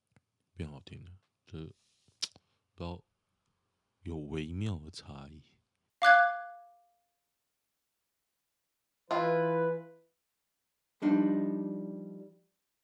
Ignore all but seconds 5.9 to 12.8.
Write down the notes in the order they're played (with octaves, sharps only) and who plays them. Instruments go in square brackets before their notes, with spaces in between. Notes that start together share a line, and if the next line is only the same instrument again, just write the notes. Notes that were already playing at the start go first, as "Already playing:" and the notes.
[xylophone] F5 D6 F#6 G#6
[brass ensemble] E3 B4 [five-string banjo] E4 F4
[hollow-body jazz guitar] F3 G3 D4 D#4